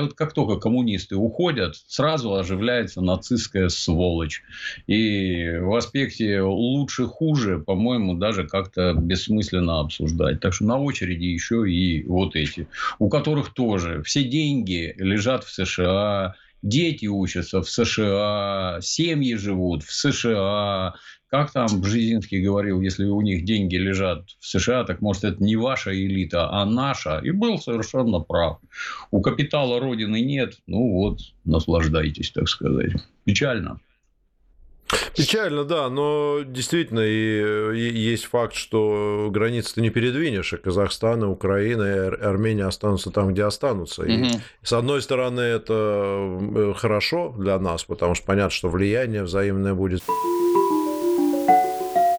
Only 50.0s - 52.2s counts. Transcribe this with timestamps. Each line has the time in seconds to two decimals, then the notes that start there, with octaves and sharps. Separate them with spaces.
50.08 A4 B5
50.24 F4
50.40 F4
50.55 G4 B5
50.70 D#4
50.86 D5
51.02 F4
51.18 D4
51.33 C#5
51.48 A4 F#5
51.64 F#4
51.81 F#4
51.95 F#4 F5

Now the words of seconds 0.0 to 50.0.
А вот как только коммунисты уходят, сразу оживляется нацистская сволочь. И в аспекте лучше-хуже, по-моему, даже как-то бессмысленно обсуждать. Так что на очереди еще и вот эти, у которых тоже все деньги лежат в США, дети учатся в США, семьи живут в США. Как там Бжезинский говорил, если у них деньги лежат в США, так может это не ваша элита, а наша. И был совершенно прав. У капитала родины нет, ну вот, наслаждайтесь, так сказать. Печально. Печально, да, но действительно и, и есть факт, что границы ты не передвинешь, и Казахстан, и Украина, и Армения останутся там, где останутся. И, угу. с одной стороны, это э, хорошо для нас, потому что понятно, что влияние взаимное будет